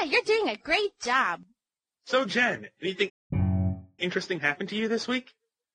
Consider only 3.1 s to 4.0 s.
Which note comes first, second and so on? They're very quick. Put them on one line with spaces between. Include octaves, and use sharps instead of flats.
C#3 F#2 A2